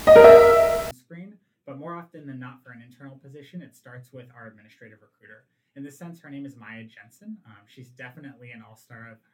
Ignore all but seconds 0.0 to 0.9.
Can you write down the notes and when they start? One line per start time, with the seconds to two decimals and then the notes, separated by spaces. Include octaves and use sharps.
0.07 D#5
0.16 A#4
0.24 E5